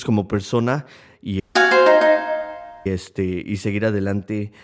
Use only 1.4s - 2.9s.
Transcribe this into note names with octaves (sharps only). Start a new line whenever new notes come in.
F#4 F5 G#5
C5
D#4
D#4